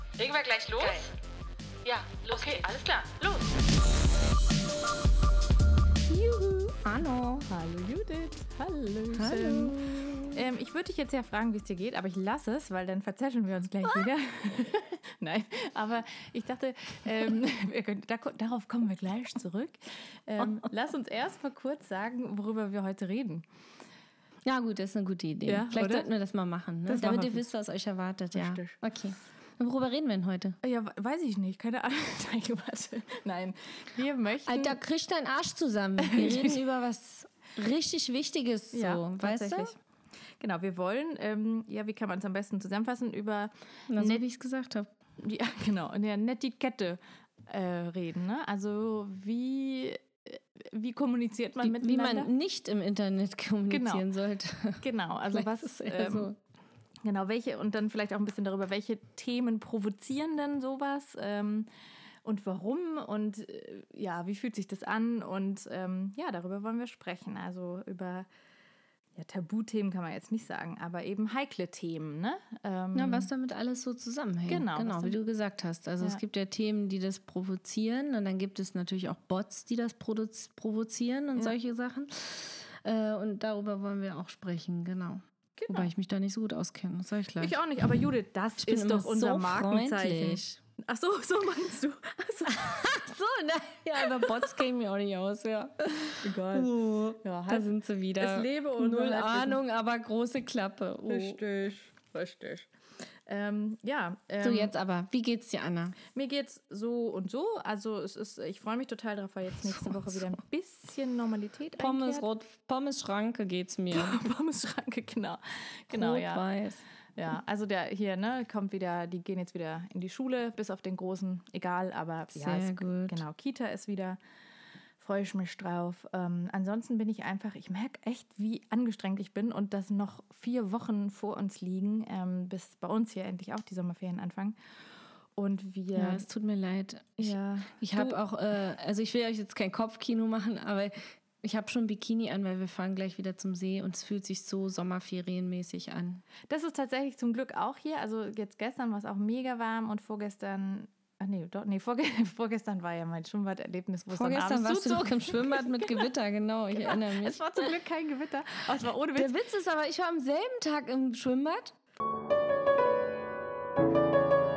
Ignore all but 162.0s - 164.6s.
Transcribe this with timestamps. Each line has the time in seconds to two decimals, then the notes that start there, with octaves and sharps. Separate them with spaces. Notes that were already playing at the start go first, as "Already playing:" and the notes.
Already playing: D2 D3 C#6
162.30 D5
162.49 C#5
162.67 C#5
162.78 B4
162.86 C#5
163.76 E2 C#3 E3 A3 C#5
163.95 D5
164.13 C#5
164.31 C#5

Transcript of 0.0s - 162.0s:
Legen wir gleich los? Geil. Ja, los Okay, geht's. alles klar. Los. Hallo. Judith. Hallo. Hallo. Ähm, ich würde dich jetzt ja fragen, wie es dir geht, aber ich lasse es, weil dann verzetteln wir uns gleich wieder. Nein, aber ich dachte, ähm, können, da, darauf kommen wir gleich zurück. Ähm, lass uns erst mal kurz sagen, worüber wir heute reden. Ja, gut, das ist eine gute Idee. Ja, Vielleicht oder? sollten wir das mal machen, ne? Das damit machen ihr wisst, was euch erwartet. Ja. Richtig. Okay. Und worüber reden wir denn heute? Ja, we- weiß ich nicht, keine Ahnung. Nein, warte. Nein, wir möchten. Alter, krieg deinen Arsch zusammen. Wir reden über was richtig Wichtiges, so, ja, weißt du? Genau, wir wollen, ähm, ja, wie kann man es am besten zusammenfassen, über Na, so wie ich es gesagt habe. Ja, genau, in der Netiquette äh, reden. Ne? Also wie, äh, wie kommuniziert man Wie miteinander? man nicht im Internet kommunizieren sollte. genau, also was, ist ähm, so. genau, welche und dann vielleicht auch ein bisschen darüber, welche Themen provozieren denn sowas ähm, und warum und äh, ja, wie fühlt sich das an und ähm, ja, darüber wollen wir sprechen. Also über ja, Tabuthemen kann man jetzt nicht sagen, aber eben heikle Themen, ne? Ähm, Ja, was damit alles so zusammenhängt. Genau, genau wie du gesagt hast. Also Ja. es gibt ja Themen, die das provozieren und dann gibt es natürlich auch Bots, die das provozieren und Ja. solche Sachen. Äh, und darüber wollen wir auch sprechen, genau. Wobei ich mich da nicht so gut auskenne, das sage ich gleich. Ich auch nicht, aber Judith, das ist doch unser so Markenzeichen. freundlich. Ach so, so meinst du. Ach so. so, ne? Ja, aber Bots kämen mir auch nicht aus, ja. Egal. ja, Da halt sind sie wieder. Es lebe unser Null. Ahnung, aber große Klappe. Oh. Richtig, richtig. Ähm, ja, ähm, So, jetzt aber, wie geht's dir, Anna? mir geht's so und so. Also es ist, ich freue mich total darauf, weil jetzt nächste Woche wieder ein bisschen Normalität Pommes, einkehrt. Rot, Pommes Schranke geht's mir. Pommes-Schranke, genau. Genau, ja. Rot-Weiß. Ja, also der hier, ne, kommt wieder, die gehen jetzt wieder in die Schule, bis auf den Großen, egal, aber ja, Sehr es, gut. genau, Kita ist wieder, freue ich mich drauf. Ähm, ansonsten bin ich einfach, ich merke echt, wie angestrengt ich bin und dass noch vier Wochen vor uns liegen, ähm, bis bei uns hier endlich auch die Sommerferien anfangen. Und wir, Ja, es tut mir leid. Ich, Ja. ich habe auch, äh, also ich will euch jetzt kein Kopfkino machen, aber ich habe schon Bikini an, weil wir fahren gleich wieder zum See und es fühlt sich so sommerferienmäßig an. das ist tatsächlich zum Glück auch hier, also jetzt gestern war es auch mega warm und vorgestern, ach nee, doch, nee, vorge vorgestern war ja mein Schwimmbad-Erlebnis, wo es Vorgestern warst du zuzog. doch im Schwimmbad mit Gewitter, genau, ich erinnere mich. Es war zum Glück kein Gewitter, aber es war ohne Witz. Der Witz ist aber, ich war am selben Tag im Schwimmbad,